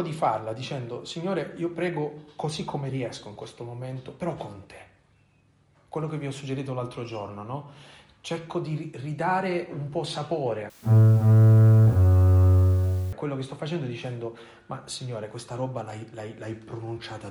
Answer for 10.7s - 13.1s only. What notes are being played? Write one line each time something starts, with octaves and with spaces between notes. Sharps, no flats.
A2
A2
F#2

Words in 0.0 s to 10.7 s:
di farla dicendo, Signore, io prego così come riesco in questo momento, però con te. Quello che vi ho suggerito l'altro giorno, no? Cerco di ridare un po' sapore a